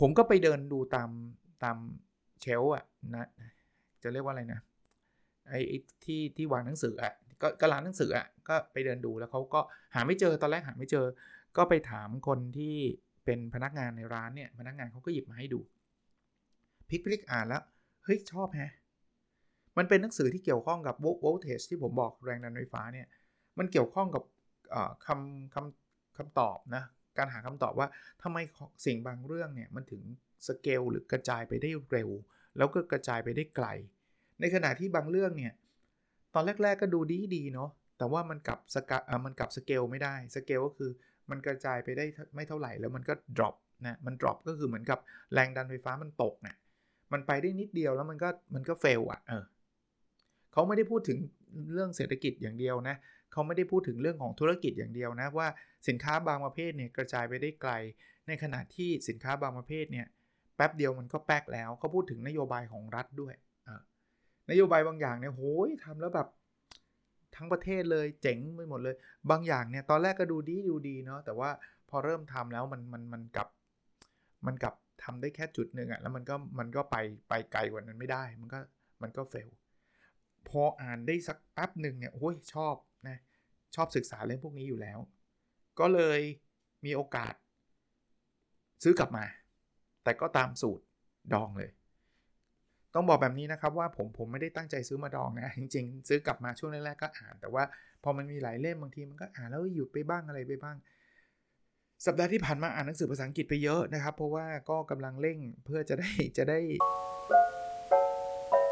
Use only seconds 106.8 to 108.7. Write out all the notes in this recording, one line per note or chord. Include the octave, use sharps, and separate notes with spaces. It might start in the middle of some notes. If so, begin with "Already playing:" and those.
Already playing: A#4 C#5 F#5 A5 C#6
A4 C5 F5
A#4 C#5 F#5 A5
A#4 C#5 E5 G5 B5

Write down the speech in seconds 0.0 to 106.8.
ผมก็ไปเดินดูตามตามเชลอะนะจะเรียกว่าอะไรนะไอ้ที่ที่วางหนังสืออะก็กร้านหนังสืออะก็ไปเดินดูแล้วเขาก็หาไม่เจอตอนแรกหาไม่เจอก็ไปถามคนที่เป็นพนักงานในร้านเนี่ย พนักงานเขาก็หยิบมาให้ดูพลิกพลิกอ่านแล้วเฮ้ย ชอบแฮะมันเป็นหนังสือที่เกี่ยวข้องกับโวลเทจที่ผมบอกแรงดันไฟฟ้าเนี่ยมันเกี่ยวข้องกับคำคำคำตอบนะการหาคำตอบว่าทำไมสิ่งบางเรื่องเนี่ย มันถึงสเกลหรือกระจายไปได้เร็วแล้วก็กระจายไปได้ไกลในขณะที่บางเรื่องเนี่ยตอนแรก ๆ ก็ดูดีดีเนาะแต่ว่ามันกลับสกมันกลับสเกลไม่ได้ สเกลก็คือมันกระจายไปได้ ไม่เท่าไหร่แล้วมันก็ drop นะมัน drop ก็คือเหมือนกับ แรงดันไฟฟ้ามันตกนะมันไปได้นิดเดียวแล้วมันก็มันก็เฟลอะเออเขาไม่ได้พูดถึงเรื่องเศรษฐกิจอย่างเดียวนะเขาไม่ได้พูดถึงเรื่องของธุรกิจอย่างเดียวนะว่าสินค้าบางประเภทเนี่ยกระจายไปได้ไกลในขณะที่สินค้าบางประเภทเนี่ยแป๊บเดียวมันก็แป๊กแล้วเขาพูดถึงนโยบายของรัฐด้วยนโยบายบางอย่างเนี่ยโหยทำแล้วแบบทั้งประเทศเลยเจ๋งไปหมดเลยบางอย่างเนี่ยตอนแรกก็ดูดีดูดีเนาะแต่ว่าพอเริ่มทำแล้วมันมันมันกลับมันกลับทำได้แค่จุดหนึ่งอะแล้วมันก็มันก็ไปไปไกลกว่านั้นไม่ได้ มันก็มันก็เฟลพออ่านได้สักแป๊บหนึ่งเนี่ยโอ้ยชอบนะชอบศึกษาเรื่องพวกนี้อยู่แล้วก็เลยมีโอกาสซื้อกลับมาแต่ก็ตามสูตรดองเลยต้องบอกแบบนี้นะครับว่าผมผมไม่ได้ตั้งใจซื้อมาดองนะ จริง ๆ ซื้อกลับมาช่วงแรกๆก็อ่าน แต่ว่าพอมันมีหลายเล่มบางทีมันก็อ่านแล้วหยุดไปบ้างอะไรไปบ้างสัปดาห์ที่ผ่านมาอ่านหนังสือภาษาอังกฤษไปเยอะนะครับ เพราะว่าก็กำลังเร่งเพื่อจะได้จะได้